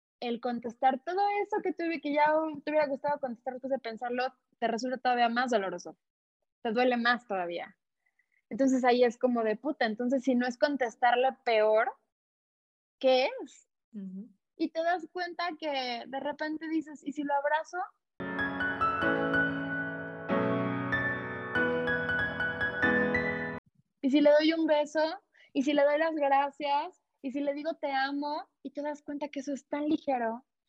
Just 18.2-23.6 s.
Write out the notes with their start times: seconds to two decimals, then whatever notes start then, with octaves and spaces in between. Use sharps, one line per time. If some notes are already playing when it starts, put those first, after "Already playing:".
Already playing: C#3 F#3 A3 A6
18.39 G#6
18.60 F#6
18.81 E6
19.02 E3 A3 C#4 F#6
19.34 F#6
20.29 B2 F#3 A3 C#4
20.92 A6
21.55 E3 B3 F#6
21.87 G#6
22.09 F#6
22.19 G#6
22.40 F#6
22.61 G#6
22.82 E3 G#3 B3 A6
23.14 B6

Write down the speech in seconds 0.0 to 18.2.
el contestar todo eso que tuve que ya te hubiera gustado contestar después de pensarlo, te resulta todavía más doloroso. Te duele más todavía. Entonces ahí es como de puta. Entonces, si no es contestarle peor, ¿qué es? Y te das cuenta que de repente dices, ¿y si lo abrazo?